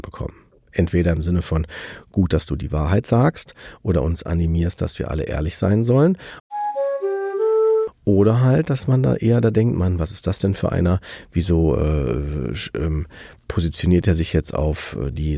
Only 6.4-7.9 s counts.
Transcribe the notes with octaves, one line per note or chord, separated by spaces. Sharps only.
G#5
C#5
G4
A4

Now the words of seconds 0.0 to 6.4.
bekommen. Entweder im Sinne von gut, dass du die Wahrheit sagst oder uns animierst, dass wir alle ehrlich sein sollen,